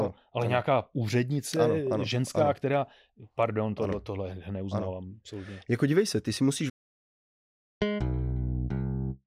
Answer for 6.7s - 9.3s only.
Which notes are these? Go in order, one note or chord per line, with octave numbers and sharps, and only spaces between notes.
G#3
B1
C2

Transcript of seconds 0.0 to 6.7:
Ano, ale ano. nějaká úřednice, Ano, ano, ženská, ano. která, pardon, tohle, Ano. tohle neuznávám absolutně. Jako dívej se, ty si musíš